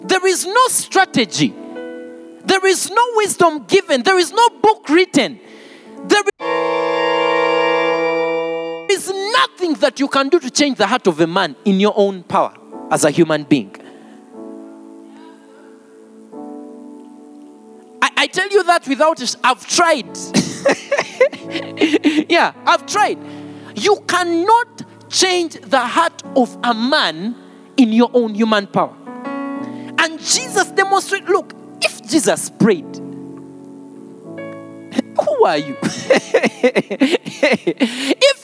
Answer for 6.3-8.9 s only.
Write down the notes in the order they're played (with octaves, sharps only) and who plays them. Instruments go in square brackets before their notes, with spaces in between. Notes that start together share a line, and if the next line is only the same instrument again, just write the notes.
[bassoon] E3 [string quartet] A#4 [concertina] C#5 A5 C6 [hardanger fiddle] A#5 D6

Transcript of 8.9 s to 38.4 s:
is nothing that you can do to change the heart of a man in your own power as a human being. I, I tell you that without, I've tried. yeah, I've tried. You cannot change the heart of a man in your own human power. And Jesus demonstrated look, if Jesus prayed, who are you? if